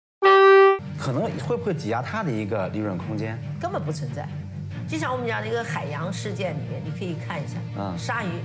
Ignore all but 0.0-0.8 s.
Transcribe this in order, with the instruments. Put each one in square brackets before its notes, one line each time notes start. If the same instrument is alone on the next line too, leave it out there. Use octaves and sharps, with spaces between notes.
[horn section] G4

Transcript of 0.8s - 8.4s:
可能会不会挤压他的一个利润空间？根本不存在。就像我们讲的一个海洋事件里面，你可以看一下，嗯，鲨鱼